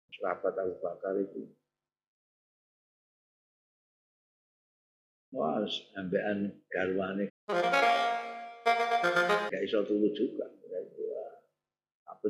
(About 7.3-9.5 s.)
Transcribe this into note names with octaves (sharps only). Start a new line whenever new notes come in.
G#3
F3
A#3
C#4
A#3
A#3
A#3
A#3
F3
F3
G#3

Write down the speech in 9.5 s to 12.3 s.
gak iso turu juga. Apa